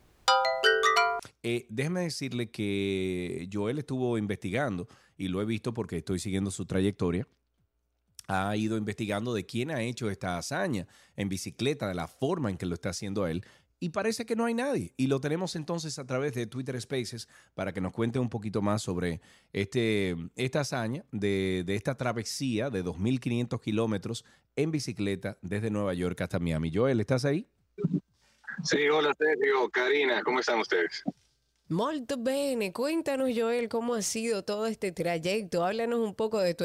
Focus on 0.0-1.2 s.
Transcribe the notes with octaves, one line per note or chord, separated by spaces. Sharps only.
C5 G5 B5 D#6 F6 F#7
E5
G4 A4 F#6 G6 A#6
D6 D#6 A#6 B6
F5 B5 F6 D7